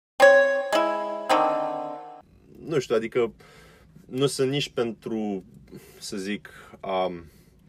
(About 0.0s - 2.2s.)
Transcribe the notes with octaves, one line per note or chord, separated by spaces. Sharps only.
C4 C#5
G#3 E4
D3 D#3 C4